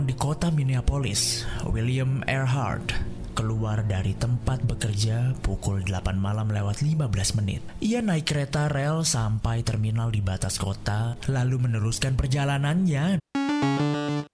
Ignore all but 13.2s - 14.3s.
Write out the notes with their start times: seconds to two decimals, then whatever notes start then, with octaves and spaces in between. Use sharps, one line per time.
13.35 C#4
13.49 D4
13.62 C#3 C#4
13.79 D3 D4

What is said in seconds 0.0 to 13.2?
di kota Minneapolis, William Earhart, keluar dari tempat bekerja pukul 8 malam lewat 15 menit. Ia naik kereta rel sampai terminal di batas kota, lalu meneruskan perjalanannya